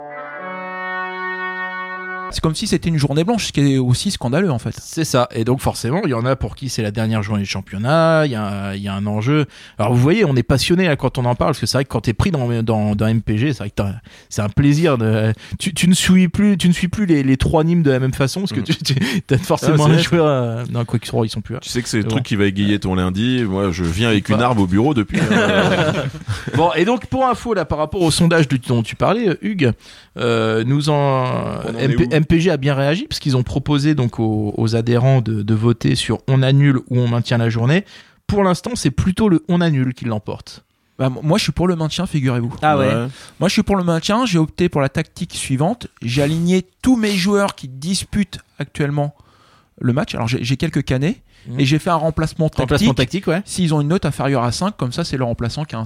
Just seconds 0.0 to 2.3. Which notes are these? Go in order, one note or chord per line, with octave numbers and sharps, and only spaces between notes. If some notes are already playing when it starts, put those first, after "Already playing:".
Already playing: D3
B3
C4
D4
E4
F#3 F#4
F#3 F#4